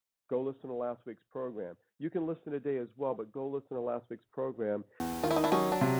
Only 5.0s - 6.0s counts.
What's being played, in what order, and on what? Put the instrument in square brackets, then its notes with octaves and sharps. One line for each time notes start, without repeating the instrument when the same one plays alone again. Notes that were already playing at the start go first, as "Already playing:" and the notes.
Already playing: [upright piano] E2
[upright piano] D#3 [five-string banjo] F4
[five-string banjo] E4
D#4
D4 E4
[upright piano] F#3 [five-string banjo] C#4 D#4
[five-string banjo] D4
[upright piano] C3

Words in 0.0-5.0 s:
go listen to last week's program. You can listen today as well, but go listen to last week's program,